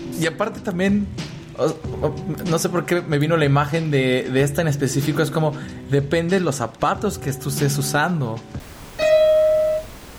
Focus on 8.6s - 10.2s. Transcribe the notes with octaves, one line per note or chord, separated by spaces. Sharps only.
D#5 E5